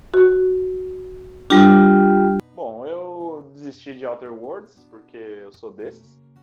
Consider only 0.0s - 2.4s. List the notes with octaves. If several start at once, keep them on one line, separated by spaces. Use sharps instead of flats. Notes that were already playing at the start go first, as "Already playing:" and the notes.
F#4
G3 D4 F4 G4 G5